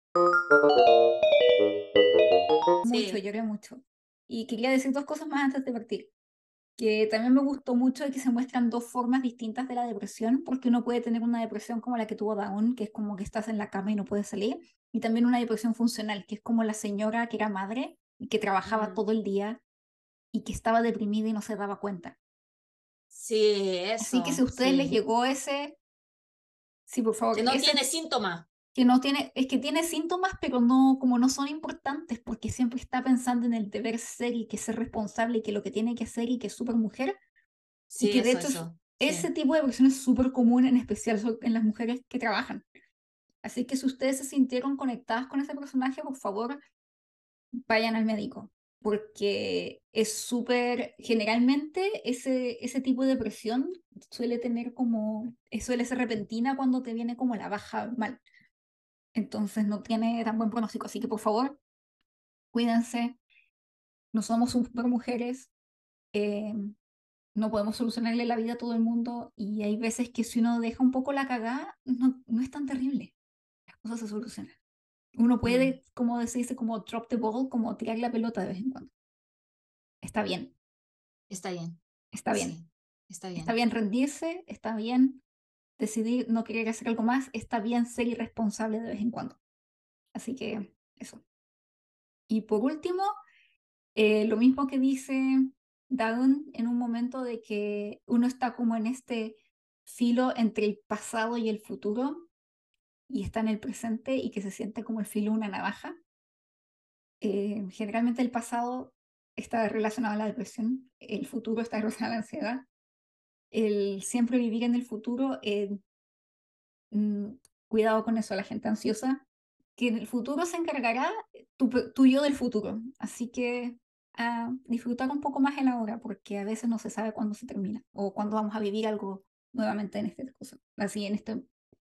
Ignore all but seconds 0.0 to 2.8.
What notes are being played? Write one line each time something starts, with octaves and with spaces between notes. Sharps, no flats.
F3 D#6
D#6
F6
D3 F6
D3
F#5
B2
F5
A#2 D#5
D#5
D5
B4
D5
G#2
G#2 B4
F2
D#5
F#2 F5
D#3 G#5
F3 A#5